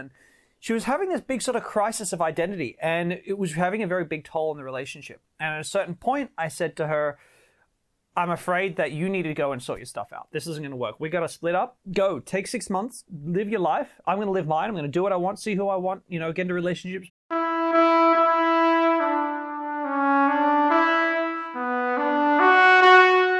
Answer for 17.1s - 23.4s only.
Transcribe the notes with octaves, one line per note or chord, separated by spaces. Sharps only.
E4
E4
E4
D4
C#4
D4
E4
B3
D4
F#4
F#4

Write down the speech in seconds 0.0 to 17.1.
And she was having this big sort of crisis of identity and it was having a very big toll on the relationship. And at a certain point i said to her I'm afraid that you need to go and sort your stuff out. This isn't going to work. We got to split up. Go. Take six months. Live your life. I'm going to live mine. I'm going to do what I want. See who I want. You know, get into relationships.